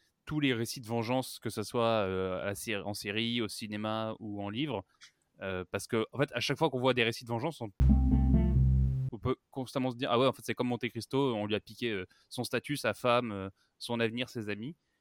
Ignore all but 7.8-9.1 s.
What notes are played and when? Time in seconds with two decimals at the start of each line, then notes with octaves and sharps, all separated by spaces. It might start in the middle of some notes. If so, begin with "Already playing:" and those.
Already playing: C2
7.89 A3 C4
8.11 C2 A3 C4
8.33 F3 A3
8.55 C3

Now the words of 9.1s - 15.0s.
peut constamment se dire ah ouais, en fait, c'est comme Monte Cristo, on lui a piqué euh, son statut, sa femme, euh, son avenir, ses amis.